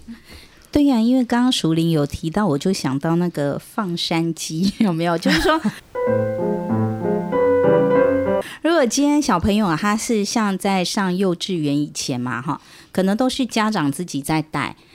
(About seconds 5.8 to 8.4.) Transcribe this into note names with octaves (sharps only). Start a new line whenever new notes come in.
B4
A2 C5
F3 G#3
A2
F3 G#3
F#2 B4
C#3 E3 G3
B4
F#2 C5
G3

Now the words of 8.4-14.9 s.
如果今天小朋友，他是像在上幼稚园以前嘛，哈，可能都是家长自己在带。